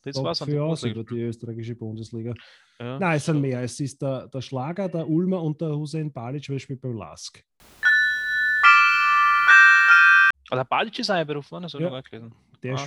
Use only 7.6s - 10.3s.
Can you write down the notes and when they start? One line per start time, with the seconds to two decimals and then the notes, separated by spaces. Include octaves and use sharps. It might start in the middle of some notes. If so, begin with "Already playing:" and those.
7.83 F#6 A6
8.63 D6 F6 B6 D7 E7 G7
9.47 D6 F#6 G6 A#6 E7
9.88 F6 D#7